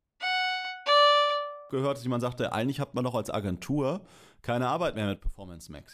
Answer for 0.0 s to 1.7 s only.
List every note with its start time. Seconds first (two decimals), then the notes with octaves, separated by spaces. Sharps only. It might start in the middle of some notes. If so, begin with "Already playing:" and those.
0.21 F#5
0.86 D5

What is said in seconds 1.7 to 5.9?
gehört, dass jemand sagte, eigentlich hat man doch als Agentur keine Arbeit mehr mit Performance Max.